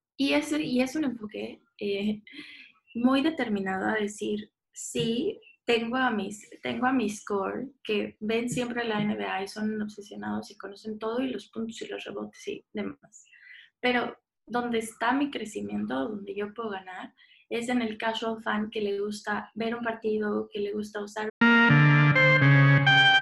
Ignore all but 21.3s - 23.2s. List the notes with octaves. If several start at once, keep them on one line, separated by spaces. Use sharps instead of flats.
A#3
D3
C5
C#3
G5